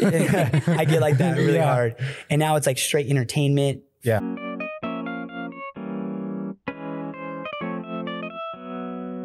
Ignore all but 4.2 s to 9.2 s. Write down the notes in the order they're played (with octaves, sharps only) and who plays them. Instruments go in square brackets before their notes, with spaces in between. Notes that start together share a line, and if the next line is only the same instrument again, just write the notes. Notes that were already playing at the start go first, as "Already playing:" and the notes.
Already playing: [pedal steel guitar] F#3 A#3 C#4
D5
D#5
F3 A#3 C#4 E5
F5
F5
C#5
E3 G3 A#3 C#4
E3 G#3 C#4 B4
C5
D#5
D5
F3 A3 C4 C#5
E5
D5
D#5
E5
F#3 B3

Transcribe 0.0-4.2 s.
I get like that really Yeah. hard, and now it's like straight entertainment, Yeah.